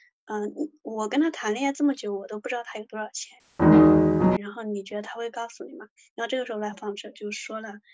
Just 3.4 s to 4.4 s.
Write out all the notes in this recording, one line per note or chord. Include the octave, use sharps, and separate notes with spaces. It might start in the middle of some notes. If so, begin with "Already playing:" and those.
E2 D#3 G#3 D#4 F#4
B2 F#3